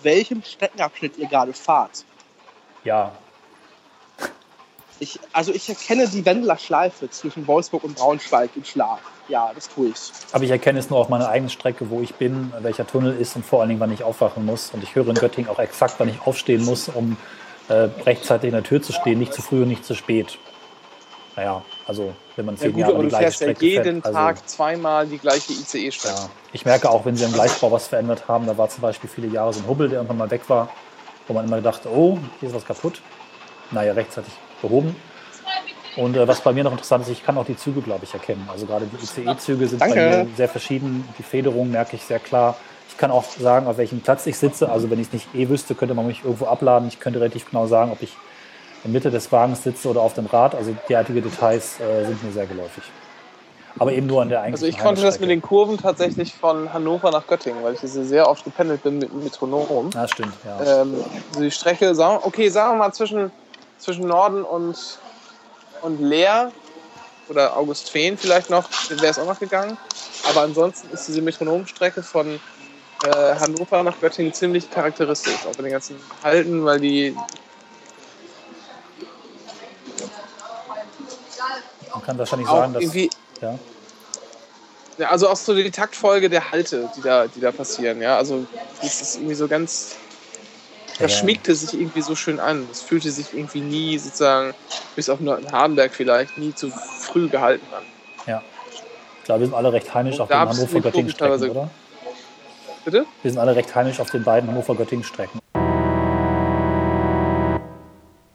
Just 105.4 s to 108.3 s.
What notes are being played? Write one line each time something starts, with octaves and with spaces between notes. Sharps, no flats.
E2 B2 F#3 G3 D#4 E4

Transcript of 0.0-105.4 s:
welchem Streckenabschnitt ihr gerade fahrt? Ja, Ich, also ich erkenne die Wendler Schleife zwischen Wolfsburg und Braunschweig im Schlaf. Ja, das tue ich. aber ich erkenne es nur auf meiner eigenen Strecke, wo ich bin, welcher Tunnel ist und vor allen Dingen, wann ich aufwachen muss. Und ich höre in Göttingen auch exakt, wann ich aufstehen muss, um äh, rechtzeitig in der Tür zu stehen, nicht zu früh und nicht zu spät. Naja, also wenn man Ja zehn gut, Jahre aber die du gleiche fährst ja Strecke jeden fährt, also, Tag zweimal die gleiche ICE-Strecke. Ja. Ich merke auch, wenn sie am Gleisbau was verändert haben, da war zum Beispiel viele Jahre so ein Hubbel, der irgendwann mal weg war, wo man immer dachte, oh, hier ist was kaputt. Naja, rechtzeitig behoben. Und äh, was bei mir noch interessant ist, ich kann auch die Züge, glaube ich, erkennen. Also gerade die ICE-Züge sind Danke. bei mir sehr verschieden. Die Federung merke ich sehr klar. Ich kann auch sagen, auf welchem Platz ich sitze. Also wenn ich es nicht eh wüsste, könnte man mich irgendwo abladen. Ich könnte relativ genau sagen, ob ich in der Mitte des Wagens sitze oder auf dem Rad. Also derartige Details äh, sind mir sehr geläufig. Aber eben nur an der eigentlichen Also ich konnte das mit den Kurven tatsächlich von Hannover nach Göttingen, weil ich diese sehr oft gependelt bin mit Metronom. Ja, stimmt, ja. Ähm, so die Strecke, sagen, okay, sagen wir mal zwischen, zwischen Norden und, und Leer oder Augustfehn vielleicht noch, wäre es auch noch gegangen. Aber ansonsten ist diese Metronomstrecke von äh, Hannover nach Göttingen ziemlich charakteristisch, auch bei den ganzen Halten, weil die Man kann wahrscheinlich auch sagen, dass. irgendwie Ja, Ja, also auch so die Taktfolge der Halte, die da, die da passieren, ja. Also das ist irgendwie so ganz. Das Ja. schmiegte sich irgendwie so schön an. Es fühlte sich irgendwie nie sozusagen, bis auf nur in Hardenberg vielleicht, nie zu früh gehalten an. ja. Ich glaube, wir sind alle recht heimisch Und auf da den hab's mit Hannover-Göttingen-Strecken, Kurven oder? Bitte? Wir sind alle recht heimisch auf den beiden Hannover-Göttingen-Strecken,